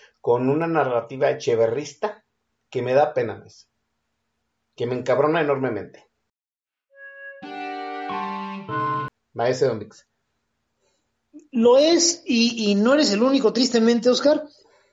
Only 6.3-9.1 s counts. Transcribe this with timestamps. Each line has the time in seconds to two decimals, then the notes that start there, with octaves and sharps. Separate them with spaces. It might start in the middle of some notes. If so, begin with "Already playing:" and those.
6.91 C#5
7.43 D4 G4 A#4 F#5
8.10 G3 A5 C6 C#6
8.69 B1 C#3 D#4 A4 C6 F#6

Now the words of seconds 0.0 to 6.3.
con una narrativa echeverrista que me da pena, que me encabrona enormemente.